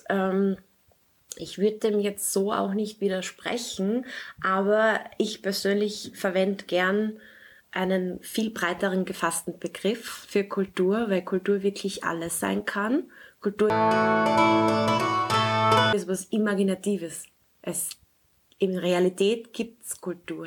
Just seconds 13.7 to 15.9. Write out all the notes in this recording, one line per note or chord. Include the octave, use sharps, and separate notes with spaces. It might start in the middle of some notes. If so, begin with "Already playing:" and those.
Already playing: A2 E3 A3
F#4
D4
E4
D4
E4
F#4
A2 A3 A4
A4
B4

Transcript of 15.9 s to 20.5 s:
ist was Imaginatives. Es in Realität gibt's Kultur